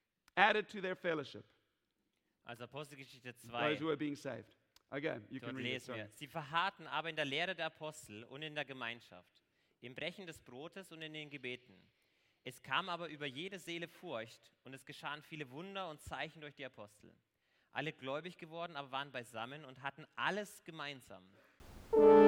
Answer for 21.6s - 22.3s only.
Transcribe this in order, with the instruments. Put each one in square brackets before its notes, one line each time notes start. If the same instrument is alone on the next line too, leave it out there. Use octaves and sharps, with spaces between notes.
[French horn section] G#3 D4 A4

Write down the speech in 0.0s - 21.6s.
Added to their fellowship Also Apostelgeschichte those 2. who were being saved. Okay, you can Dort read it. lesen sorry. wir. Sie verharrten aber in der Lehre der Apostel und in der Gemeinschaft, im Brechen des Brotes und in den Gebeten. Es kam aber über jede Seele Furcht und es geschahen viele Wunder und Zeichen durch die Apostel. Alle gläubig geworden, aber waren beisammen und hatten alles gemeinsam.